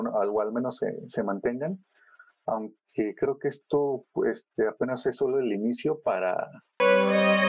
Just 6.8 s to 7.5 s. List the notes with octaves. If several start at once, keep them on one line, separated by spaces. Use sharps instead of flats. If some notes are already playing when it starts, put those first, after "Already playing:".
Already playing: G3 C4 B4 C#5
C#5 D#5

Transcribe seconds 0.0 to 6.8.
o al menos se, se, mantengan, aunque creo que esto este, apenas es solo el inicio para,